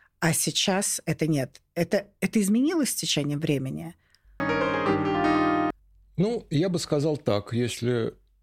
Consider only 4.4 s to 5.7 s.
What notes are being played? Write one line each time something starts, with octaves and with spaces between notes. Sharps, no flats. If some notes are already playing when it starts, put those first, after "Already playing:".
Already playing: G2 D#3 C#4 D#4
A#4
C5
G#4
G2 D#3 G4
G4
F4
D#4
F4